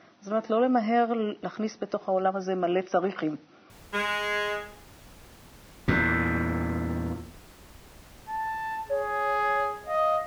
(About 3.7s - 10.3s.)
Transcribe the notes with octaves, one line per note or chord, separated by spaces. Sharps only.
G#3
E2 A#2
A5
G#4 C#5
D#5 F5